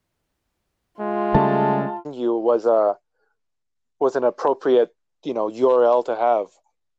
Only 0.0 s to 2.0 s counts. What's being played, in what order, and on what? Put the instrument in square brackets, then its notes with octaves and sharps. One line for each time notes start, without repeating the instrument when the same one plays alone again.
[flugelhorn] G#3 [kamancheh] F4
[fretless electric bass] C#3 G3 A3 [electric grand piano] A5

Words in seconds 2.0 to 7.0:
menu was a was an appropriate, you know, URL to have.